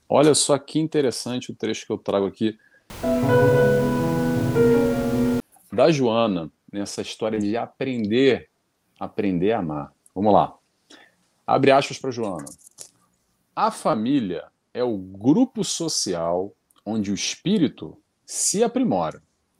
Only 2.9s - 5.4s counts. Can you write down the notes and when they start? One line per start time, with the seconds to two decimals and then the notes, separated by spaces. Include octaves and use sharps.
3.03 B3 E5
3.22 C#3
3.29 B4
3.41 C#3
3.54 B4
3.61 G#3
3.79 B3
3.98 E3
4.17 B3
4.36 C#3
4.55 B2 A#4
4.74 C#4
4.93 A#3
5.12 B2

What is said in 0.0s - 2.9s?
Olha só que interessante o trecho que eu trago aqui